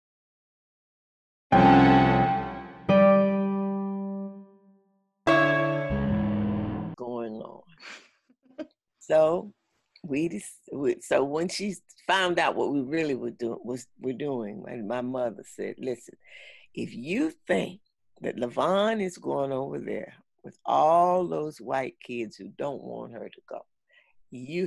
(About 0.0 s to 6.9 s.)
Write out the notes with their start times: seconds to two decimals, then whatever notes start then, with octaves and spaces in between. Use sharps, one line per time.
1.52 C2 F3 C#4 A4 F#5 G5
2.89 G3 G4 D5 D#7
5.27 D3 E4 C#5
5.90 C#2 G#3
6.08 E1 G#2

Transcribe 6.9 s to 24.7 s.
going on. so we, so when she found out what we really were doing was we're doing, and my mother said, "Listen, if you think that LaVon is going over there with all those white kids who don't want her to go, you